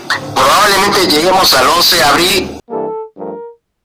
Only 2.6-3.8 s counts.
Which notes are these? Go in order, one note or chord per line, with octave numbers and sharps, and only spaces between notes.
G2 E3 G3 A#3 A4
G2 F3 A3 A#4